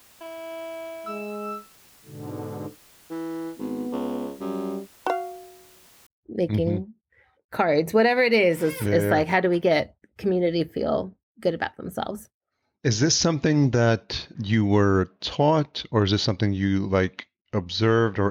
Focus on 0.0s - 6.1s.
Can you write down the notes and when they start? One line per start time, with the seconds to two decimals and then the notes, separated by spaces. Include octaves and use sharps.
0.21 E4
1.06 G#3 E6
2.05 G#2 B2 D3
3.10 E3
3.59 G#1 B3
3.92 C#2
4.40 F#2 G3
5.06 F#4 F5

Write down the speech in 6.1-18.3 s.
making mm-hmm. cards, whatever it is, it's, yeah. it's like, how do we get community feel good about themselves? Is this something that you were taught, or is this something you like observed or